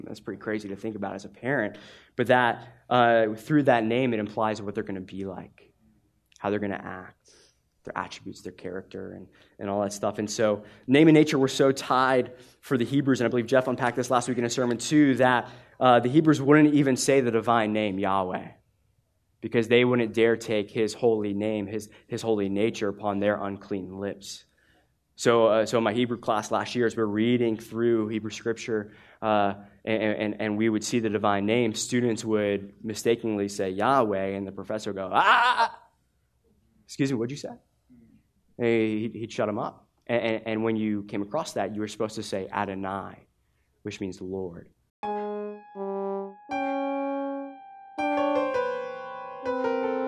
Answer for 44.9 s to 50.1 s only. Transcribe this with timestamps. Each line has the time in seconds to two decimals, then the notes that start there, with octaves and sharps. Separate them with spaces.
45.03 G#3 G#5
45.77 G3
46.51 C#4 G5
47.98 D4 G5
48.17 C#5
48.35 C5
48.54 B4
49.45 C4 B4
49.64 A#4
49.83 A4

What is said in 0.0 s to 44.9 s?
That's pretty crazy to think about as a parent. But that, uh, through that name, it implies what they're going to be like, how they're going to act, their attributes, their character, and, and all that stuff. And so, name and nature were so tied for the Hebrews, and I believe Jeff unpacked this last week in a sermon too, that uh, the Hebrews wouldn't even say the divine name, Yahweh, because they wouldn't dare take his holy name, his, his holy nature upon their unclean lips. So, uh, so in my Hebrew class last year, as we're reading through Hebrew scripture, uh, and, and, and, we would see the divine name, students would mistakenly say Yahweh, and the professor would go, ah! ah, ah. Excuse me, what'd you say? he'd, he'd shut him up. And, and, when you came across that, you were supposed to say Adonai, which means Lord.